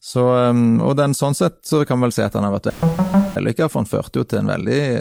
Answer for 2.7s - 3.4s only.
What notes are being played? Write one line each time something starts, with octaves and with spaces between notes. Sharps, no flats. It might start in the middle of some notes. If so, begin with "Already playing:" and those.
E3
F#3
G3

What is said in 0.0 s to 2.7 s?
Så, um, og den, sånn sett så kan man vel si at han har vært